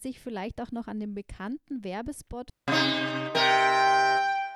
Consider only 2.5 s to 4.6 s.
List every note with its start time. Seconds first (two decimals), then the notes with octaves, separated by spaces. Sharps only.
2.68 C3 D#4
3.35 C3 A#4 G5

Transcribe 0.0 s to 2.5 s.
sich vielleicht auch noch an den bekannten Werbespot